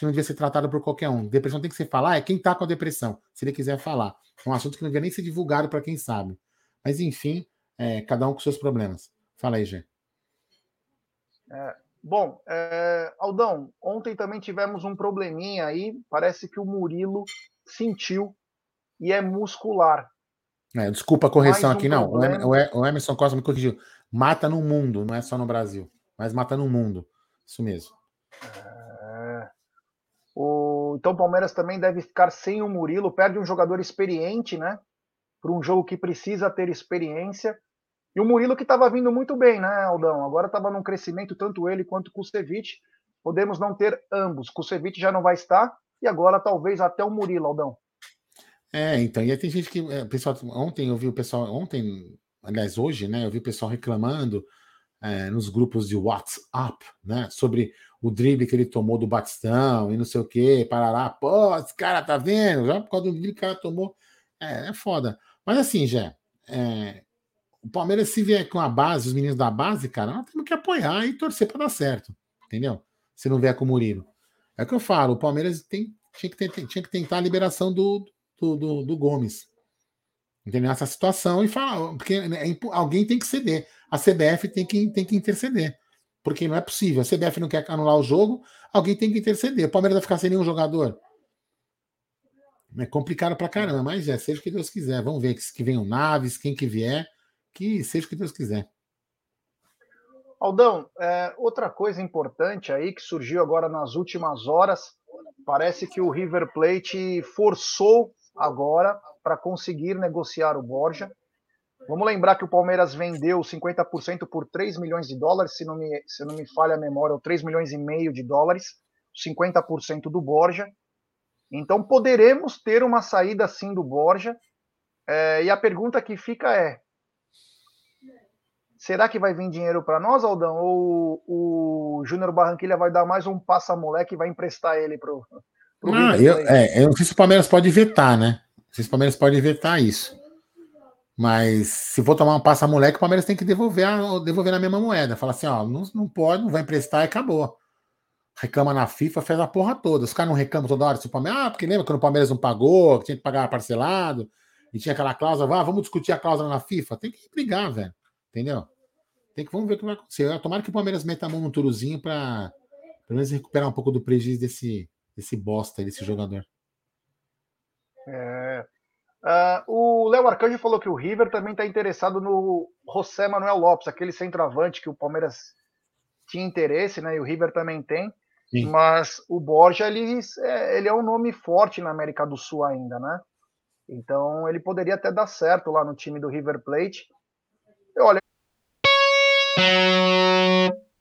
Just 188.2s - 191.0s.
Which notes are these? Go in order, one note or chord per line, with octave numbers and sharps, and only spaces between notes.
C#5
F#3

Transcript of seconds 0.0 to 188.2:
não devia ser tratado por qualquer um. Depressão tem que ser falar, é quem tá com a depressão, se ele quiser falar. É um assunto que não devia nem ser divulgado para quem sabe. Mas, enfim, é, cada um com seus problemas. Fala aí, Gê. É, bom, é, Aldão, ontem também tivemos um probleminha aí. Parece que o Murilo sentiu e é muscular. É, desculpa a correção um aqui, não. O Emerson Costa me corrigiu. Mata no mundo, não é só no Brasil, mas mata no mundo. Isso mesmo. É, O, então o Palmeiras também deve ficar sem o Murilo, perde um jogador experiente, né? Para um jogo que precisa ter experiência. E o Murilo que estava vindo muito bem, né, Aldão? Agora estava num crescimento, tanto ele quanto o Kusevich. Podemos não ter ambos. Kusevich já não vai estar, e agora talvez até o Murilo, Aldão. É, então, e aí tem gente que. É, pessoal, ontem eu vi o pessoal, ontem, aliás, hoje, né? Eu vi o pessoal reclamando é, nos grupos de WhatsApp, né? Sobre o drible que ele tomou do Batistão e não sei o que, parará. Pô, esse cara tá vendo? Já por causa do drible que o cara tomou. É, é foda. Mas assim, já. É, o Palmeiras, se vier com a base, os meninos da base, cara, nós temos que apoiar e torcer para dar certo. Entendeu? Se não vier com o Murilo. É o que eu falo, o Palmeiras tem, tinha, que ter, tinha que tentar a liberação do, do, do, do Gomes. Entendeu? Essa situação e falar, porque é, alguém tem que ceder. A CBF tem que, tem que interceder. Porque não é possível. A CBF não quer anular o jogo, alguém tem que interceder. O Palmeiras vai ficar sem nenhum jogador. É complicado pra caramba, mas é, seja o que Deus quiser. Vamos ver que, que venham naves, quem que vier, que seja o que Deus quiser. Aldão, é, outra coisa importante aí que surgiu agora nas últimas horas, parece que o River Plate forçou agora para conseguir negociar o Borja. Vamos lembrar que o Palmeiras vendeu 50% por 3 milhões de dólares, se não me, se não me falha a memória, ou 3 milhões e meio de dólares, 50% do Borja. Então poderemos ter uma saída sim do Borja. É, e a pergunta que fica é: Será que vai vir dinheiro para nós, Aldão? Ou o Júnior Barranquilha vai dar mais um passa-moleque e vai emprestar ele pro. pro não, eu, é, eu não sei se o Palmeiras pode vetar, né? Não sei se o Palmeiras pode vetar isso. Mas se for tomar um passa-moleque, o Palmeiras tem que devolver, a, devolver na mesma moeda. Fala assim, ó, não, não pode, não vai emprestar e acabou. Reclama na FIFA, fez a porra toda. Os caras não reclamam toda hora se o Palmeiras. Ah, porque lembra quando o Palmeiras não pagou, que tinha que pagar parcelado, e tinha aquela cláusula, ah, vamos discutir a cláusula na FIFA. Tem que brigar, velho. Entendeu? Tem que vamos ver o que vai acontecer. Tomara que o Palmeiras meta a mão no Turuzinho para pelo menos recuperar um pouco do prejuízo desse, desse bosta, desse jogador. É. Uh, o Léo Arcanjo falou que o River também está interessado no José Manuel Lopes, aquele centroavante que o Palmeiras tinha interesse, né? E o River também tem. Sim. Mas o Borja, ele, é, ele é um nome forte na América do Sul ainda, né? Então ele poderia até dar certo lá no time do River Plate. Olha,